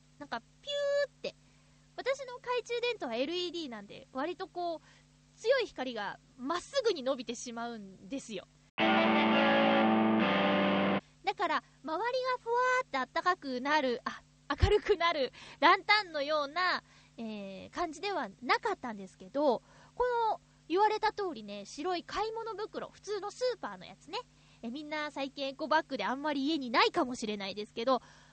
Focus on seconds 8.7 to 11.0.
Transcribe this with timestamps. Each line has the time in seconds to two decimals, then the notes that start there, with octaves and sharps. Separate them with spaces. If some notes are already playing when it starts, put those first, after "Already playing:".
8.80 A2 E4
8.83 G3
8.97 E4
9.16 D4
9.33 C#4
10.20 G2 F3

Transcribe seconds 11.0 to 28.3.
だから、周りがふわーって暖かくなる、あ、明るくなるランタンのような、えー感じではなかったんですけど、この言われた通りね、白い買い物袋、普通のスーパーのやつね、えみんな最近エコバッグであんまり家にないかもしれないですけど、1